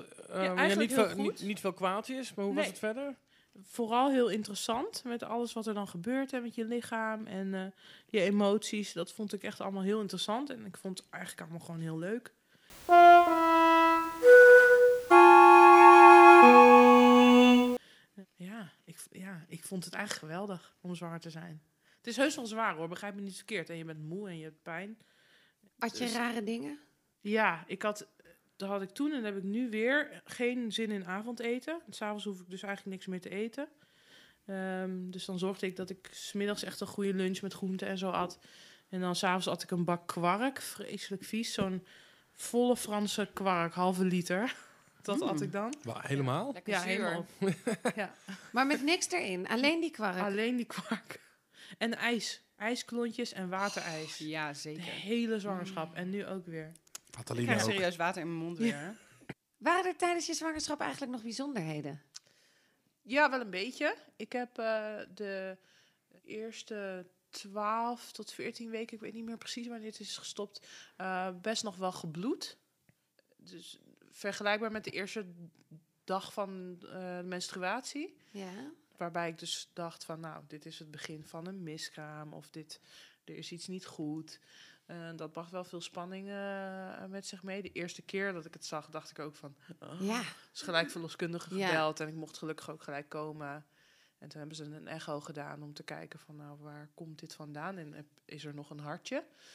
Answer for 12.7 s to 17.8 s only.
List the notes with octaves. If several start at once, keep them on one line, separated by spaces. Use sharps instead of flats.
F4
E4
B4
F4 G#5 A5 C#6
B3